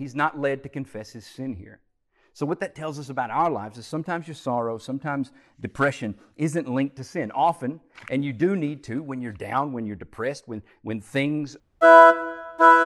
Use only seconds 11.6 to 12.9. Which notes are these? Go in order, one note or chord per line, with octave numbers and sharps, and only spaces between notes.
E4 B4 E5
E4 B4 E5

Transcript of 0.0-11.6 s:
He's not led to confess his sin here. So, what that tells us about our lives is sometimes your sorrow, sometimes depression isn't linked to sin. Often, and you do need to, when you're down, when you're depressed, when, when things